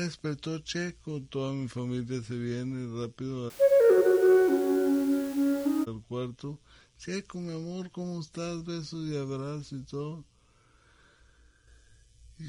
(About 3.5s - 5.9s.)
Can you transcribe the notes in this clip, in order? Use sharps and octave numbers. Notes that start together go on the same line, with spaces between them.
C#5
C#5
A#4
F#4
F#4
F#4
C#4
C#4
C#4
D#4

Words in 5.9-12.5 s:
al cuarto. Checo, mi amor, ¿cómo estás? Besos y abrazos y todo. Y